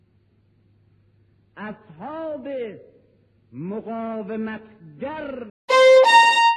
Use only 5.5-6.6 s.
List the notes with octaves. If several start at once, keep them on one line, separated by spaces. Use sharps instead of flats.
C5
A#5